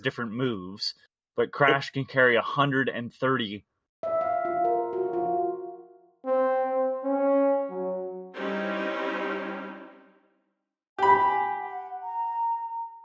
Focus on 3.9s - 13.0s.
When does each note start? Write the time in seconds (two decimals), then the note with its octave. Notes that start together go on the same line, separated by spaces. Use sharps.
4.03 E5
4.21 F5
4.45 F4
4.64 A#4
4.93 F#4
5.13 F4
6.25 C4
6.71 C4
7.03 C#4
7.69 F#3
8.35 G3 C4 C#4 D#4 E4 G4
10.98 G4 G#5 B5
11.60 F#5
12.03 A#5